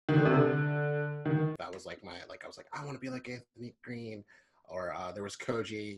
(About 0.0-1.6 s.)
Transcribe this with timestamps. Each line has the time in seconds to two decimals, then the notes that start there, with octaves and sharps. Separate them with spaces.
0.09 D#3
0.16 D3
0.25 C3
0.34 D3
1.25 D#3